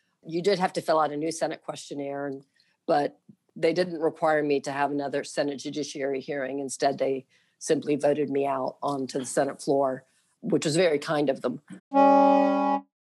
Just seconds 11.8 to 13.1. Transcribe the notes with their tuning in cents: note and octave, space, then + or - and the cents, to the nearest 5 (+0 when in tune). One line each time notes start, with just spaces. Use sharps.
G3 +20 C#4 +0